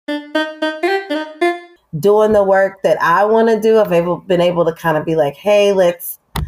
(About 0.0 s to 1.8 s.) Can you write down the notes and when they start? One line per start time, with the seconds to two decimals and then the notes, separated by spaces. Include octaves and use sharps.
0.08 D4
0.35 D#4
0.62 D#4
0.83 F4
0.88 G4
1.10 D4
1.15 D#4
1.42 F4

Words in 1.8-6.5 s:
doing the work that I want to do. I've able, been able to kind of be like, hey, let's